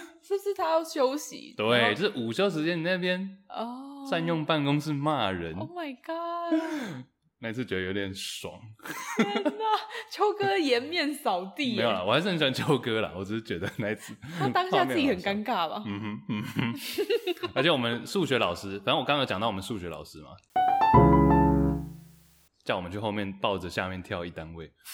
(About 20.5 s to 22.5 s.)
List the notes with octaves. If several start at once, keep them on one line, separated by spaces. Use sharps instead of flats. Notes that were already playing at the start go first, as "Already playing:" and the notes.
F#5
G5
A5
C#2 C#3 E3 B5
B5
A5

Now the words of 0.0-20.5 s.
是不是他要休息？对，就是午休时间你那边哦，占用办公室骂人。Oh my god！那次觉得有点爽。天哪，秋哥颜面扫地。没有啦，我还是很喜欢秋哥啦。我只是觉得那次他当下自己很尴尬吧。嗯哼，嗯哼。而且我们数学老师，反正我刚刚有讲到我们数学老师嘛，